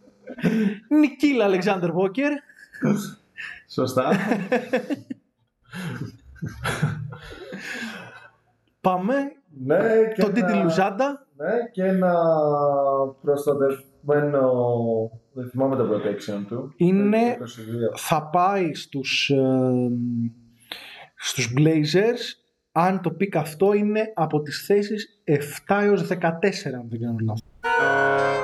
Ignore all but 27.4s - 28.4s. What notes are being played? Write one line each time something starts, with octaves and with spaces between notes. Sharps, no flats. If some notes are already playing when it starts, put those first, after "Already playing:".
B3 A#4 F#6
G#2 C#3
C5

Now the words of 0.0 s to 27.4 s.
Νικίλα Αλεξάνδρ Βόκερ. Σωστά. Πάμε. ναι, και Τον Τίντι ένα- Λουζάντα. Ναι, και ένα προστατευμένο. Δεν θυμάμαι το protection του. Είναι- Το 22. Θα πάει στους, ε, στους Blazers αν το pick αυτό είναι από τις θέσεις 7 έως 14 αν δεν κάνω λάθος.